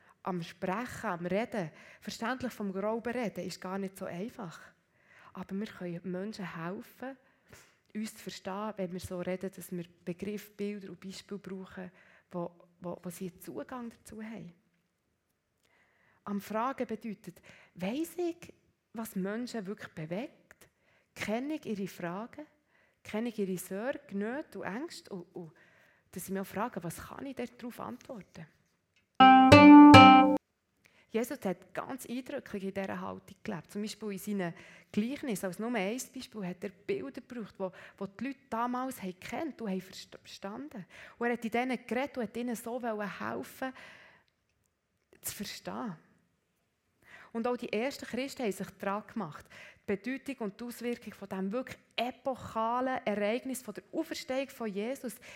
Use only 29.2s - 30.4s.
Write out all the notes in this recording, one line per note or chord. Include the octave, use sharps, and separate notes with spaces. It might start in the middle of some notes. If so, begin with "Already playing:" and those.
Already playing: C4
D4
C4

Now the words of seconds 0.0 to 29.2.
am Sprechen, am Reden, verständlich vom Glauben reden, ist gar nicht so einfach. Aber wir können Menschen helfen, uns zu verstehen, wenn wir so reden, dass wir Begriffe, Bilder und Beispiele brauchen, wo, wo, wo sie Zugang dazu haben. Am Fragen bedeutet, weiss ich, was Menschen wirklich bewegt? Kenne ich ihre Fragen? Kenne ich ihre Sorgen, Nöte und Ängste? Und, und dass sie mich auch fragen, was kann ich darauf antworten?